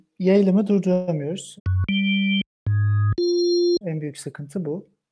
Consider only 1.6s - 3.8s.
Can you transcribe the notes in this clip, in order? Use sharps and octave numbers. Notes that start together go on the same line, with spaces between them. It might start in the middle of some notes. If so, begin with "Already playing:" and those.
F#2
G3
G#2
F4